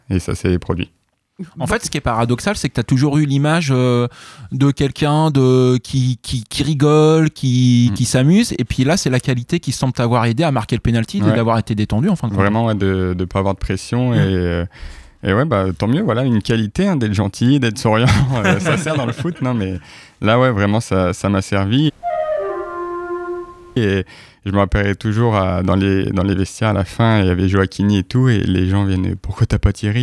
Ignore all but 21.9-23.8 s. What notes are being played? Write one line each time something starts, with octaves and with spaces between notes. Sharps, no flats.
F5
D#5
D#5
D5
G4
F4